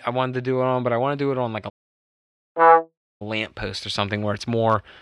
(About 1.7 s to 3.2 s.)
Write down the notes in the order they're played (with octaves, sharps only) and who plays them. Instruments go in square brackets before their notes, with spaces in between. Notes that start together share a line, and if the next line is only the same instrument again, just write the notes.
[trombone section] E3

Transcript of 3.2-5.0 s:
lamp post or something where it's more